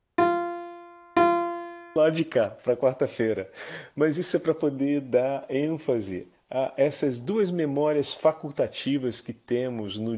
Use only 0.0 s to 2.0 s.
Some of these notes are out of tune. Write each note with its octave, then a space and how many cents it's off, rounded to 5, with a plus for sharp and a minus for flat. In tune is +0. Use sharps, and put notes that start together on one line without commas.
F4 -15
F4 -25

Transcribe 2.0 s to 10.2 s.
lado de cá, para quarta-feira. Mas isso é para poder dar ênfase a essas duas memórias facultativas que temos no